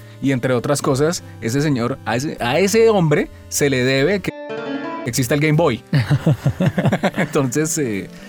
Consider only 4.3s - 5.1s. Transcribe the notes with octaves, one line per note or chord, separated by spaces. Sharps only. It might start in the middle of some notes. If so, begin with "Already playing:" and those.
Already playing: D4
A3
A#3
C#4
D4
E4